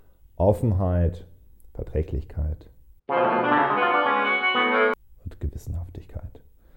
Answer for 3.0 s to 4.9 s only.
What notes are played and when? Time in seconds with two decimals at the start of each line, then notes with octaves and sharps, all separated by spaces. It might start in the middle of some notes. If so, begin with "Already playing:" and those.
3.09 C#3 F3
3.17 B2
3.25 A2 F3
3.33 B2
3.42 D4
3.51 D3
3.57 C#3 F#3
3.70 G#3 B3
3.82 F4
3.91 B3 D4
4.06 G#3 C#4
4.23 F#4
4.39 F#4
4.55 A2 B3
4.71 A2